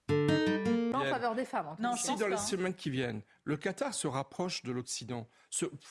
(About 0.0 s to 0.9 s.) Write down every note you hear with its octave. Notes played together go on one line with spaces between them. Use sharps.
D3
D#4
G3
A#3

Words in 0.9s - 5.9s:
pas en faveur des femmes. non, si dans les semaines qui viennent, le Qatar se rapproche de l'Occident, se